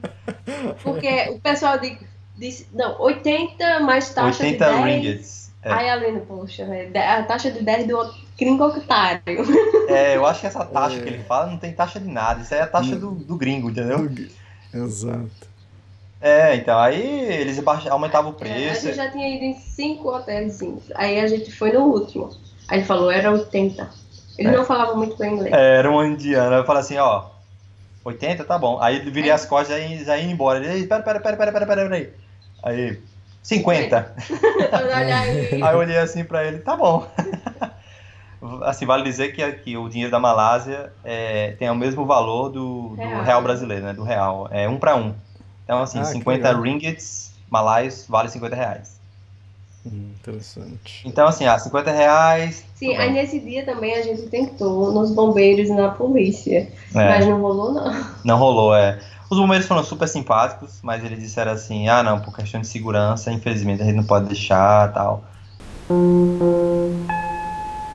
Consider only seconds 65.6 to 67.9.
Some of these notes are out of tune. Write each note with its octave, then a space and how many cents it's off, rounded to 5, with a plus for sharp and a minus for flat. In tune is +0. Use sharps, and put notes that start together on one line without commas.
F3 +20
F3 -15
A5 -45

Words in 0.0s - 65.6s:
Porque o pessoal di- disse, não, 80 mais taxa 80 de 10. ringgits. É. Aí a Lena, poxa, é a taxa de 10 do gringo otário. É, eu acho que essa taxa que ele fala não tem taxa de nada. Isso aí é a taxa do, do gringo, entendeu? Exato. É, então, aí eles aumentavam o A preço. gente já tinha ido em cinco hotéis. Aí a gente foi no último. Aí ele falou, era 80. Ele É. não falava muito bem inglês. É, Era uma indiana. Eu falei assim, ó, 80, tá bom. Aí eu virei as costas e já ia embora. Ele, "Ei, pera, pera, pera, pera, pera, pera, pera aí. Aí, 50. Olha aí. Eu olhei assim pra ele, tá bom. Assim, vale dizer que aqui o dinheiro da Malásia é, tem o mesmo valor do, do Real. real. brasileiro, né? Do real. É um pra um. Então, assim, Ah, que 50 legal. ringgits malaios vale 50 reais. Hum, interessante. Então, assim, ah, 50 reais. Sim, aí nesse dia também a gente tentou nos bombeiros e na polícia. É. Mas não rolou, não. Não rolou, é. Os bombeiros foram super simpáticos, mas eles disseram assim, ah não, por questão de segurança, infelizmente a gente não pode deixar tal.